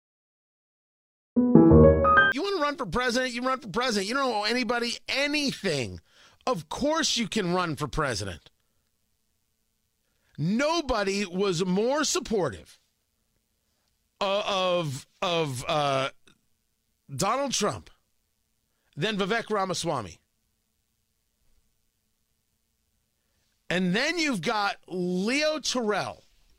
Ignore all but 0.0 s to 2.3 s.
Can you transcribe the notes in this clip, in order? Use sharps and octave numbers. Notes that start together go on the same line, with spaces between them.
B3
E3
D#2
C#5
D#6
G6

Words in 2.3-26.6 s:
You want to run for president, you run for president. You don't owe anybody anything. Of course you can run for president. Nobody was more supportive of of uh, Donald Trump than Vivek Ramaswamy. And then you've got Leo Terrell